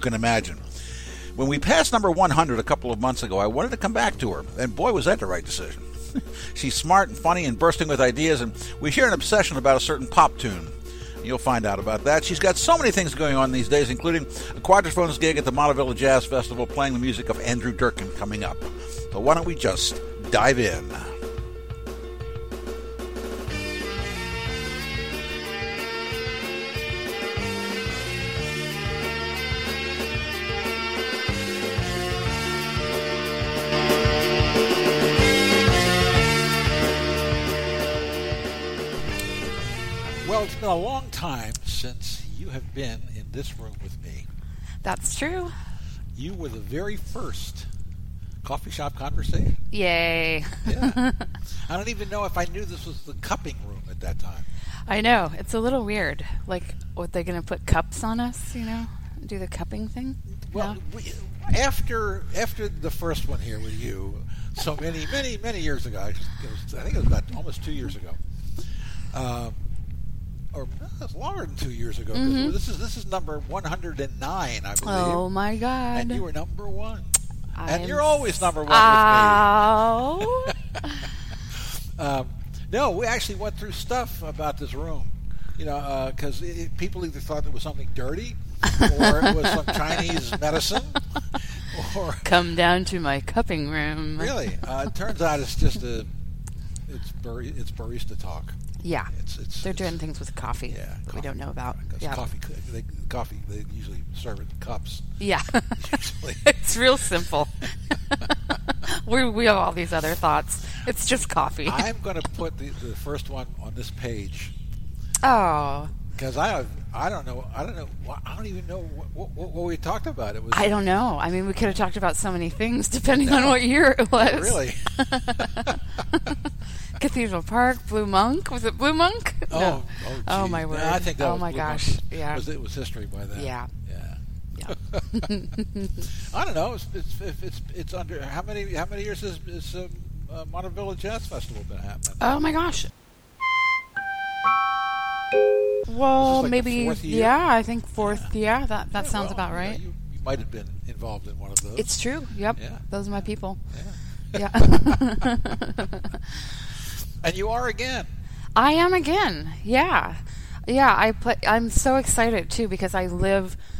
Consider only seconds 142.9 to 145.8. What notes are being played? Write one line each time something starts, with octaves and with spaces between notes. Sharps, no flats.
C6
G5 G6
C#6 E6 D7
G#4 C5 D#7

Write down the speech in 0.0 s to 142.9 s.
can imagine. When we passed number 100 a couple of months ago, I wanted to come back to her, and boy, was that the right decision. She's smart and funny and bursting with ideas, and we hear an obsession about a certain pop tune. You'll find out about that. She's got so many things going on these days, including a Quadrophones gig at the Montavilla Jazz Festival playing the music of Andrew Durkin coming up. So why don't we just dive in? Been a long time since you have been in this room with me. That's true. You were the very first coffee shop conversation. Yay. Yeah. I don't even know if I knew this was the cupping room at that time. I know. It's a little weird. Like, what, they're going to put cups on us, you know? Do the cupping thing? Well, No? we, after after the first one here with you, so many many many years ago, I was- I think it was about almost two years ago, um, or it's longer than two years ago. Mhm. This is this is number one hundred and nine, I believe. Oh, my God. and you were number one, I and you're always number one me. Um, no, we actually went through stuff about this room. You know, because people either thought it was something dirty, or it was some Chinese medicine, or Come down to my cupping room. Really? Uh, it turns out it's just a it's bar- it's barista talk. Yeah. It's it's They're it's, doing things with coffee yeah that we don't know about. Yeah. coffee they, coffee they usually serve it in cups. Yeah. It's real simple. we, we have all these other thoughts. It's just coffee. I'm going to put the, the first one on this page oh. Because I have, I don't know I don't know I don't even know what, what, what we talked about. It was I don't know. I mean, we could have talked about so many things depending on what year it was. really. Cathedral Park, Blue Monk. Was it Blue Monk? Oh, No. oh, Oh, my No, word. I think that Oh, was my Blue Monk. gosh. Yeah. was, it was history by then. Yeah. yeah. Yeah. I don't know. It's it's it's, it's, it's under how many how many years is, has um, uh, Montavilla Jazz Festival been happening? Oh my gosh.